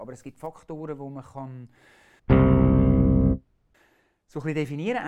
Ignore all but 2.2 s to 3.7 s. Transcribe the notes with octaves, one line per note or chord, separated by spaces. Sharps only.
F#1 C2 C3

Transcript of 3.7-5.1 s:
so ein bisschen definieren kann.